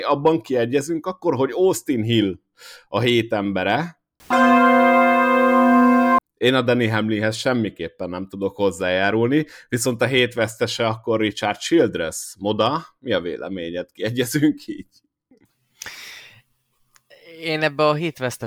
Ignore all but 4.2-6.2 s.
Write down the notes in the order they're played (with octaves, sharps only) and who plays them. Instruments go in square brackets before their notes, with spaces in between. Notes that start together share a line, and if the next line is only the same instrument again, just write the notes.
[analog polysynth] B3 F4 C5